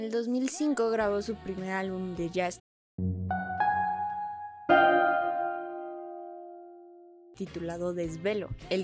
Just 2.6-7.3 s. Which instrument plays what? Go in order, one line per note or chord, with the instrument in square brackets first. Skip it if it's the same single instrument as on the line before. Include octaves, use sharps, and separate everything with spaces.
[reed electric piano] F#2
F#5
G#5
[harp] F4 D#5 F5 G5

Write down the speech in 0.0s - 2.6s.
el 2005 grabó su primer álbum de jazz